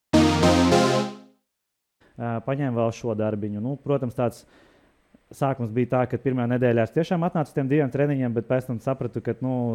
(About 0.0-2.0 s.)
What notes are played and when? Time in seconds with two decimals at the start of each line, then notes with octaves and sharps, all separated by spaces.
0.13 F2 D#3 A#3 D#4
0.43 F2 F3 C4 D#4
0.71 C3 G#3 C4 F4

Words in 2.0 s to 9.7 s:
paņēmu vēl šo darbiņu. Nu, protams, tāds sākums bija tā, ka pirmā nedēļā es tiešām atnācu uz tiem diviem treniņiem, bet pēc tam sapratu, ka nu,